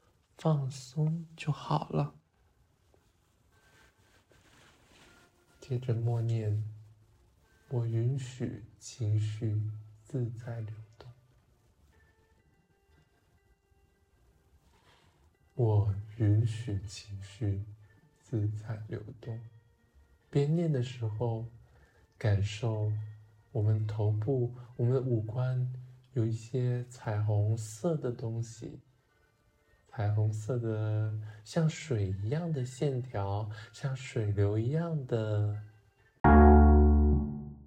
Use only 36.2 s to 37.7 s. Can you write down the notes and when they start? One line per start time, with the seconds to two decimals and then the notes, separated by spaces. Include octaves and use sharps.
36.24 D2 F#4 F5 G#5 A#5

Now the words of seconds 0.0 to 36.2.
放松就好了。接着默念：“我允许情绪自在流动。”我允许情绪自在流动。边念的时候，感受我们头部、我们的五官。有一些彩虹色的东西，彩虹色的像水一样的线条，像水流一样的